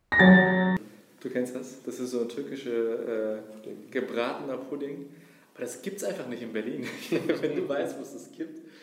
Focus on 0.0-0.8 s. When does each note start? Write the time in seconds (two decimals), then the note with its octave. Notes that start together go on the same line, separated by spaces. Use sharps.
0.12 A#6
0.19 F#3 A6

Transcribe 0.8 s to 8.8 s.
Du kennst das? Das ist so ein türkischer äh, gebratener Pudding das gibt es einfach nicht in Berlin. wenn du weißt, wo es das gibt.